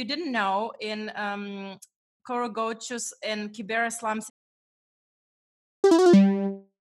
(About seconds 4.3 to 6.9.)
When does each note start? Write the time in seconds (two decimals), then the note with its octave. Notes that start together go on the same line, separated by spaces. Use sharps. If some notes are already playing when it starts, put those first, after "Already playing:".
5.84 G4
5.91 E4
5.99 F#4
6.06 F4
6.13 G3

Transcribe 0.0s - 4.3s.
you didn't know, in um, Korogocho's and Kibera slums